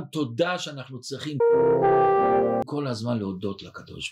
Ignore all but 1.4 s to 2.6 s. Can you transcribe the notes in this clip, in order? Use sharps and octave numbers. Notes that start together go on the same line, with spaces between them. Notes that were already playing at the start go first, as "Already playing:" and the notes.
Already playing: A#4
F2 C3 E3
G4
A#2 G3 C4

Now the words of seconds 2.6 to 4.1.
כל הזמן להודות לקדוש